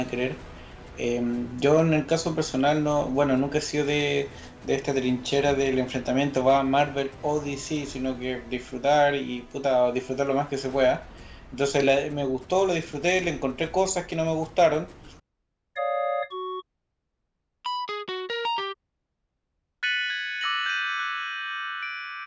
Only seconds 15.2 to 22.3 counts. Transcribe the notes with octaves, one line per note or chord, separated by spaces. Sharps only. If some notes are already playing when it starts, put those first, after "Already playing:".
C#5 D5 F5 D#6
F#4 C#6
B5
G#4
F#4
A#4
A#5
G4
F#6 A6 B6 C#7 D#7 F#7
G#6
D6 E6 A#6 F#7
G6 D#7
F#6
D7